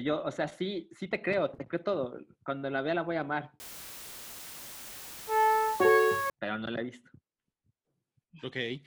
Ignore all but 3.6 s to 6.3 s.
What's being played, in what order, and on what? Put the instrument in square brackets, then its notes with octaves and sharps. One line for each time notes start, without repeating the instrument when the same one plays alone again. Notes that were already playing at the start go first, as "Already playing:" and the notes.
[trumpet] A4
[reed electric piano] F#4 A4 [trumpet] C#5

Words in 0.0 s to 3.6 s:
yo, o sea, sí, sí te creo, te creo todo. Cuando la vea la voy a amar,